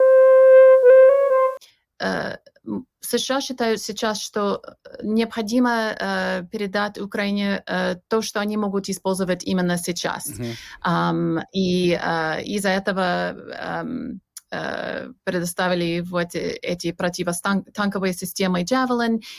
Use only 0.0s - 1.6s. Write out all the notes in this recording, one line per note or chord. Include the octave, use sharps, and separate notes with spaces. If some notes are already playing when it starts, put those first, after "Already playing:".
Already playing: C5
B4
C5
C#5
C5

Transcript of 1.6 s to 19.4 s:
э, США считают сейчас, что необходимо э, передать Украине э, то, что они могут использовать именно сейчас. Mm-hmm. Um, и э, из-за этого Э, предоставили вот эти противотанковые системы Javelin,